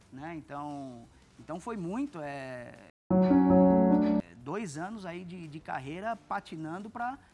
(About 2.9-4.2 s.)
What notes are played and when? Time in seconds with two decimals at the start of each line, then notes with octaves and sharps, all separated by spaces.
3.10 F#3
3.30 C#4
3.50 F#3
3.70 A3
3.90 D4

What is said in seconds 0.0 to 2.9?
Né? Então, então foi muito, é,